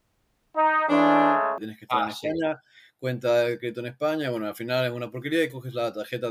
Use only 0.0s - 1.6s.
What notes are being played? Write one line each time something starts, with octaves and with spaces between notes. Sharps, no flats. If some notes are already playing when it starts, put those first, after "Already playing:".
D#4
C#3 E3 G#3 A3 D4